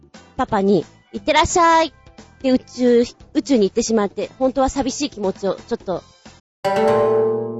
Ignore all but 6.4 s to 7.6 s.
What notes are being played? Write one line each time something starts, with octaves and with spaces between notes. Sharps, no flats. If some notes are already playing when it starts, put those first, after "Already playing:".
G3
A3
A#2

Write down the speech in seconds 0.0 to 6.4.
パパに、行ってらっしゃいって宇宙、宇宙に行ってしまって、本当は寂しい気持ちをちょっと